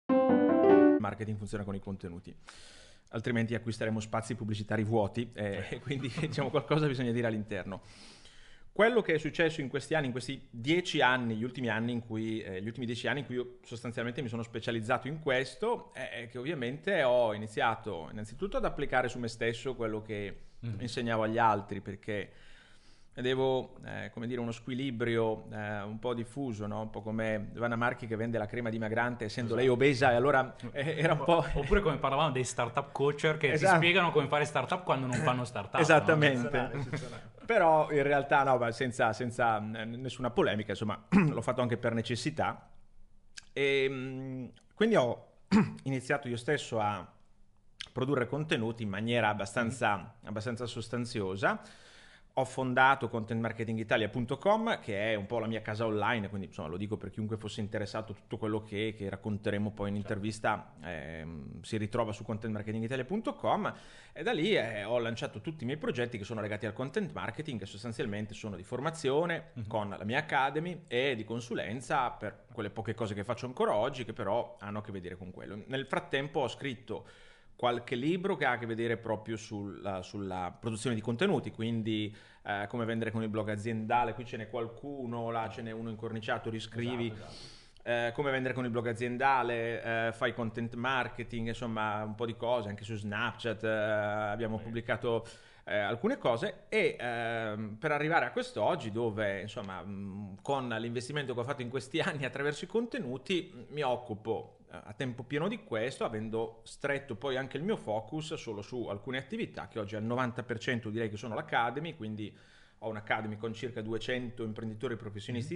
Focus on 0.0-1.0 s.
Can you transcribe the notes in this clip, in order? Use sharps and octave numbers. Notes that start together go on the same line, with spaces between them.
C4
B3 D4
C4 E4
G4
D4 F#4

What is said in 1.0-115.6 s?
marketing funziona con i contenuti. Altrimenti acquisteremo spazi pubblicitari vuoti eh, e quindi diciamo qualcosa bisogna dire all'interno. Quello che è successo in questi anni, in questi dieci anni, gli ultimi anni in cui, eh, gli ultimi dieci anni in cui io sostanzialmente mi sono specializzato in questo, è che ovviamente ho iniziato innanzitutto ad applicare su me stesso quello che mm. insegnavo agli altri, perché vedevo eh, come dire, uno squilibrio eh, un po' diffuso, no? un po' come Vanna Marchi che vende la crema dimagrante essendo esatto. lei obesa e allora eh, era un po'... Oppure come parlavamo dei startup coacher che esatto. ti spiegano come fare startup quando non fanno startup. Esattamente. No? Però in realtà no, senza, senza nessuna polemica, insomma l'ho fatto anche per necessità. E, ehm, quindi ho iniziato io stesso a produrre contenuti in maniera abbastanza, abbastanza sostanziosa ho fondato contentmarketingitalia.com che è un po' la mia casa online, quindi insomma, lo dico per chiunque fosse interessato, tutto quello che, che racconteremo poi in certo. intervista eh, si ritrova su contentmarketingitalia.com e da lì eh, ho lanciato tutti i miei progetti che sono legati al content marketing, che sostanzialmente sono di formazione mm-hmm. con la mia academy e di consulenza per quelle poche cose che faccio ancora oggi che però hanno a che vedere con quello. Nel frattempo ho scritto qualche libro che ha a che vedere proprio sulla, sulla produzione di contenuti, quindi eh, come vendere con il blog aziendale, qui ce n'è qualcuno, là ce n'è uno incorniciato, riscrivi. Esatto, esatto. Eh, come vendere con il blog aziendale, eh, fai content marketing, insomma un po' di cose, anche su Snapchat eh, abbiamo pubblicato eh, alcune cose e ehm, per arrivare a quest'oggi dove insomma mh, con l'investimento che ho fatto in questi anni attraverso i contenuti mi occupo a tempo pieno di questo, avendo stretto poi anche il mio focus solo su alcune attività che oggi al 90% direi che sono l'Academy, quindi ho un'Academy con circa 200 imprenditori e professionisti mm.